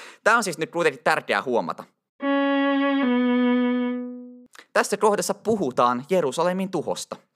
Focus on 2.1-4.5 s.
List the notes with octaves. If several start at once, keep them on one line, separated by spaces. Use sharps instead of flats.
C#4
B3